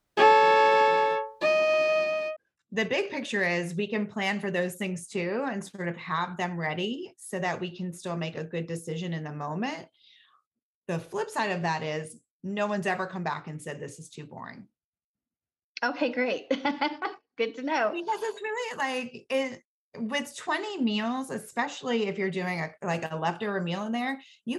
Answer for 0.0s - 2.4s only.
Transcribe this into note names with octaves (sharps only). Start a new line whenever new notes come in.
A4 C#5
D#5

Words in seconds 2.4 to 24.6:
the big picture is we can plan for those things too and sort of have them ready so that we can still make a good decision in the moment the flip side of that is no one's ever come back and said this is too boring. Okay, great. Good to know. Because it's really like it with 20 meals, especially if you're doing a, like a leftover meal in there, you